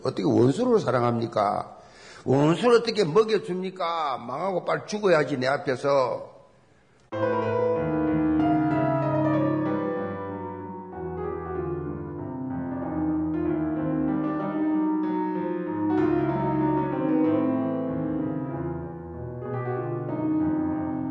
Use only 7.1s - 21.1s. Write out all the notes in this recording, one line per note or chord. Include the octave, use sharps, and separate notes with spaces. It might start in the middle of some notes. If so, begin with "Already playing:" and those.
A2 C5
B4
A#4
A2 B4
D#2
D#2
C#3 F5
C#3 E5
G#2 D#5
D#5
D5
F3 C#5
G3 B4
G2
F#3
F#3
E2 F#4
G#4
E2 G4
F#4
D3 F4
G2
C3
F2
D4
E2 D#4
E2
F4
D#2 E4
D#2 C4
G3
D4
G3 D#4
D#4
F#3
F#3
F3
G#2
F#4
C#2 F4
E4
F#3
D#4
F#3 D4
C#4
D#3 C4
B3
A2 C4
E3
D#2
C#3
E4
E2 F4
E2
B2
B2 G#4
G4
F#4
D3 F4
F#2 D#4
F2
C3